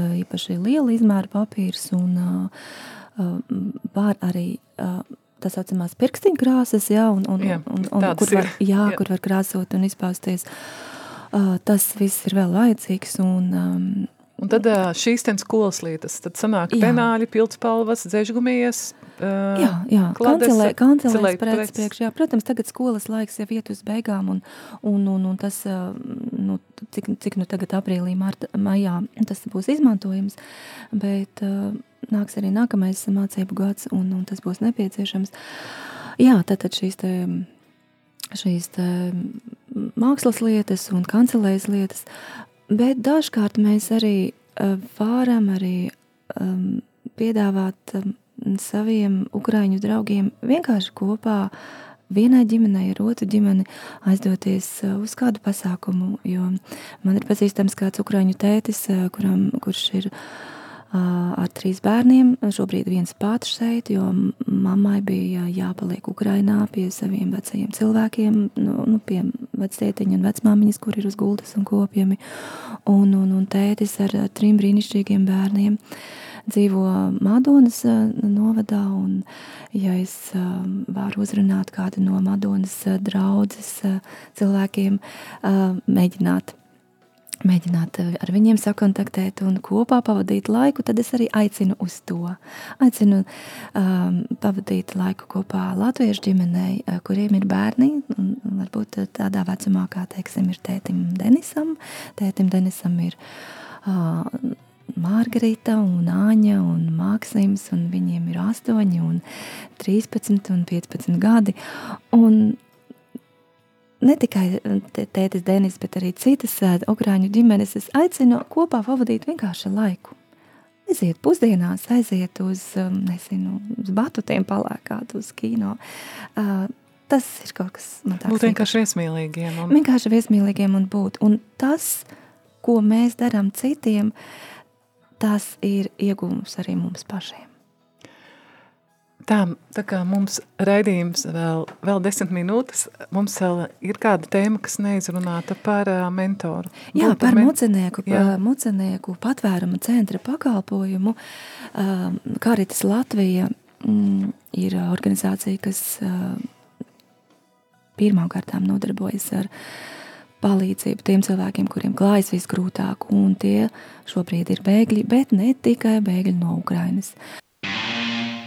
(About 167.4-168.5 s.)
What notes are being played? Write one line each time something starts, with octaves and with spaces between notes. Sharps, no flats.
G2
A2
A#2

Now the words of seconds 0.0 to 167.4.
īpaši liela izmēra papīrs un var arī tā saucamās pirkstiņu krāsas, jā, un, un, Jā, un, un tādas kur, var, jā, Jā. kur var krāsot un izpausties. Uh, tas viss ir vēl vajadzīgs un um, Un tad šīs ten skolas lietas, tad sanāk Jā. penāļi, pildspalvas, dzēžgumijas, Jā, jā. kancelē, kancelēs preces priekš, jā. Protams, tagad skolas laiks jau iet uz beigām, un, un, un, un tas, nu, cik, cik nu tagad aprīlī, marta, maijā tas būs izmantojams, bet uh, nāks arī nākamais mācību gads, un, un tas būs nepieciešams. Jā, tātad šīs te, šīs te mākslas lietas un kancelēs lietas, bet dažkārt mēs arī uh, varam arī um, piedāvāt um, saviem ukraiņu draugiem vienkārši kopā vienai ģimenei ar otru ģimeni aizdoties uz kādu pasākumu, man ir pazīstams kāds ukraiņu tētis, kuram, kurš ir uh, ar trīs bērniem, šobrīd viens pats šeit, jo mammai bija jāpaliek Ukrainā pie saviem vecajiem cilvēkiem, nu, nu, pie vectietiņa un vecmāmiņas, kur ir uz gultas un kopjami, un, un, un tētis ar trim brīnišķīgiem bērniem dzīvo Madonas novadā, un ja es varu uzrunāt kādu no Madonas draudzes cilvēkiem, mēģināt mēģināt eh, ar viņiem sakontaktēt un kopā pavadīt laiku, tad es arī aicinu uz to. Aicinu um, pavadīt laiku kopā latviešu ģimenei, eh, kuriem ir bērni, varbūt eh, tādā vecumā, kā teiksim, ir tētim Denisam. Tētim Denisam ir uh, Margarita un Āņa un Māksims, un viņiem ir 8 un 13 un 15 gadi. Un ne tikai te- tētis Denis, bet arī citas ukrāņu ģimenes, es aicinu kopā pavadīt vienkārši laiku. Aiziet pusdienās, aiziet uz, um, nezinu, uz batutiem palēkāt, uz kino. Uh, tas ir kaut kas tāds. Būt vienkārši viesmīlīgiem. Un, Vienkārši viesmīlīgiem un būt. Un tas, ko mēs darām citiem, tas ir iegūms arī mums pašiem. Tā, tā kā mums raidījums vēl, vēl desmit minūtes, mums vēl ir kāda tēma, kas neizrunāta par uh, mentoru. Jā, Būt par men- mucenieku, Jā. mucenieku patvēruma centra pakalpojumu. Um, Karitas Latvija mm, ir organizācija, kas uh, pirmām kārtām nodarbojas ar palīdzību tiem cilvēkiem, kuriem klājas visgrūtāk, un tie šobrīd ir bēgļi, bet ne tikai bēgļi no Ukrainas.